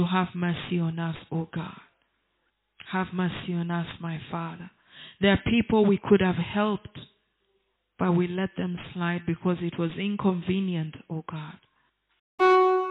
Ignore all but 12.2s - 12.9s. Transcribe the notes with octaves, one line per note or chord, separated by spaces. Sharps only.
F#4